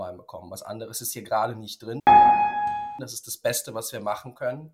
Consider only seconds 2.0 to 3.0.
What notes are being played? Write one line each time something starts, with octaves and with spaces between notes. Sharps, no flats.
G#5